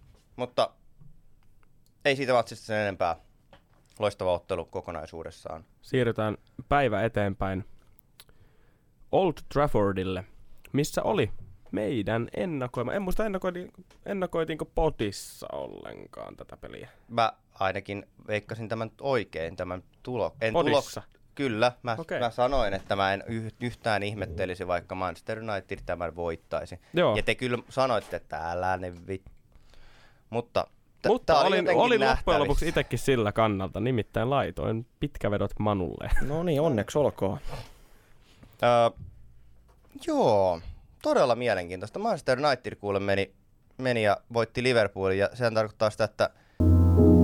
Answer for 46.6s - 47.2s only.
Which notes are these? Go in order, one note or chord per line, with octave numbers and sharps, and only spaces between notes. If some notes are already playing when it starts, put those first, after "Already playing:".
Already playing: F2 F3 B3 D#4
F3 B3 D#4 G#4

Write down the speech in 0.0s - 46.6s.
Mutta ei siitä matsista sen enempää. Loistava ottelu kokonaisuudessaan. Siirrytään päivä eteenpäin Old Traffordille, missä oli meidän ennakoima. En muista ennakoitiin, ennakoitiinko potissa ollenkaan tätä peliä. Mä ainakin veikkasin tämän oikein, tämän tulo. En Podissa? Kyllä, mä, Okei. mä sanoin, että mä en yh- yhtään ihmettelisi, vaikka Manchester United tämän voittaisi. Joo. Ja te kyllä sanoitte, että älä ne vit... Mutta, t- Mutta oli olin, olin loppujen lopuksi itsekin sillä kannalta, nimittäin laitoin pitkävedot Manulle. No niin, onneksi olkoon. Öö, joo, todella mielenkiintoista. Manchester United kuule meni, meni ja voitti Liverpoolin ja sehän tarkoittaa sitä, että